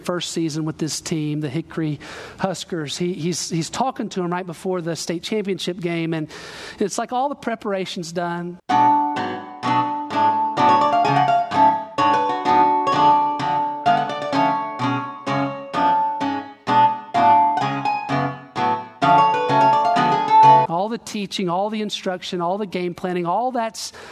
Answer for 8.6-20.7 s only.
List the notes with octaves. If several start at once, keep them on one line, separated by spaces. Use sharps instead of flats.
B2 G#3 D4 F#5
G#2 F#3 B3
B2 F#3 B3 D4
A2 G#3 D4
A2 F#3 B3 D4 D5
C#5
D5
F5
C#3 F3 G#3 G#5
F#5
F5
G#2 F3 A3 C#4
G#2 G#3 D4 C#5
B4
F#4
G#2 F3 B3 D4 F#4
C#5
F2 D3 G#3 D4 D5
F2 D3 F#3
D3 G#3 B3 F5
F#5
D5
D5
D3 F3 A3 C#4 C#5
B2 G#3 C#4
F#2 C#3 G#3 C#4 C#5
F#2 F3 B3 D4
G#2 G#3 C#4
B2 G#3 B3 D4
A2 F#3 B3 D4 F5
F#5
C#3 G#3 C#4 G#5
G#5
F#2 C#3 B3
A2 F#3 B3
F#2 D3 F3 C#4 F5
C#5
B4
C#3 F#3 A3 C#4
C#5
D5
F5
D3 F3 G#3 B3 F#4
G#4
A4
C#3 F#3 A3 B4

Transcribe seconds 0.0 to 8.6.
first season with this team, the Hickory Huskers, he, he's, he's talking to him right before the state championship game. And it's like all the preparation's done,